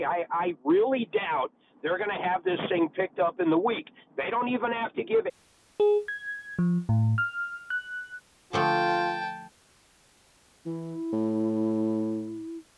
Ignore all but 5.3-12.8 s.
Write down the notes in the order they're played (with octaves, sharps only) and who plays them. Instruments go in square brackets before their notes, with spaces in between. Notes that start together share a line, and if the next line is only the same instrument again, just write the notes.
[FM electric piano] G#4
G#6
F3
A2
F6
F#6
[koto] D3 F3 A3 [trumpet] F4 [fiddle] G5 A5
[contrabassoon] E3 [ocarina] E4
[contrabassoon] A2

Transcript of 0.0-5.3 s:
I I really doubt they're going to have this thing picked up in the week. They don't even have to give